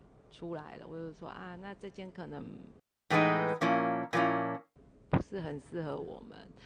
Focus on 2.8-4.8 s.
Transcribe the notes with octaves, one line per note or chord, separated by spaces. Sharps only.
A2 E3 G#3 B3 D#4
A#2 F3 A#3 C#4 E4
A#2 F3 A#3 C#4 E4